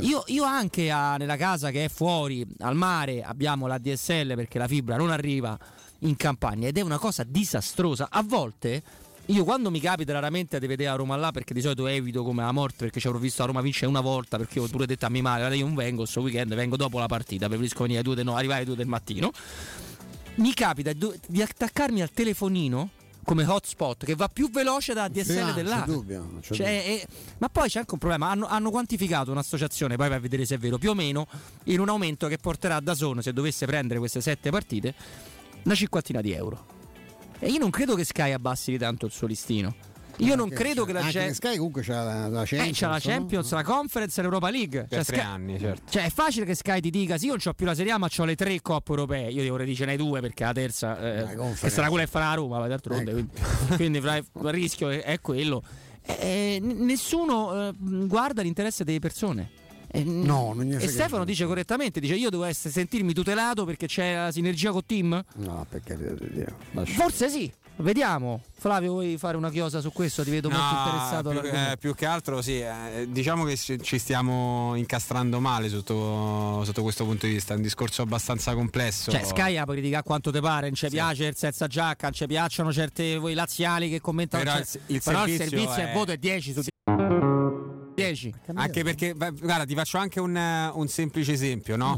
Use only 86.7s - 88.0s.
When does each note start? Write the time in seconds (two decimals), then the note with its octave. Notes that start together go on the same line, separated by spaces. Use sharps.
86.88 G#2
86.99 G3
87.10 F3
87.22 C#3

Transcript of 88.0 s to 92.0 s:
10. Anche perché, beh, guarda, ti faccio anche un, eh, un semplice esempio, no?